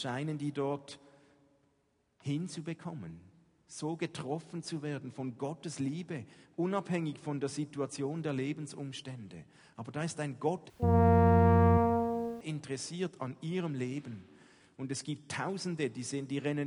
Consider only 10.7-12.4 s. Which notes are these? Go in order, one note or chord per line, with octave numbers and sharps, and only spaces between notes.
F#2 F3 A#3